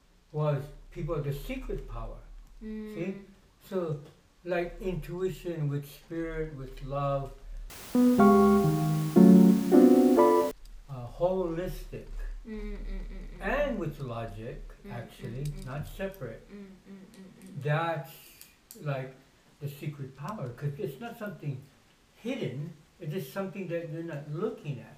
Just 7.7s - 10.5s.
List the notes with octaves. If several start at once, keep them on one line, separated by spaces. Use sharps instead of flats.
B3
C#2 G#3 G4 F5 C#6
D#3
F#3 A3 C#4 F4
B3 C4 D4 F4 F#4
F4 A4 D5 B5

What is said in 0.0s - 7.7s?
was people of the secret power. Mm. See? So, like intuition with spirit, with love,